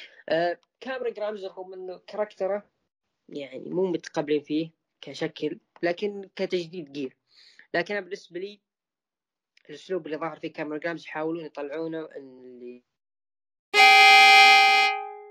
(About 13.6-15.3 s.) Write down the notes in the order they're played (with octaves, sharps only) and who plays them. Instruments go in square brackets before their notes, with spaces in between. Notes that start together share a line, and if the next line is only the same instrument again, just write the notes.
[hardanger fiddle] G#4 G5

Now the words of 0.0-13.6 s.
آه كاميرون جرايمز رغم إنه character ه يعني مو متقبلين فيه كشكل لكن كتجديد جير لكن بالنسبة لي الأسلوب اللي ظهر فيه كاميرون جرايمز يحاولون يطلعونه اللي